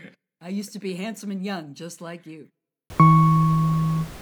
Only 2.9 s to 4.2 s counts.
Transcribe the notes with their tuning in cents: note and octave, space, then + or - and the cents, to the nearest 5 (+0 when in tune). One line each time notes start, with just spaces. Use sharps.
E3 -45 C#6 +0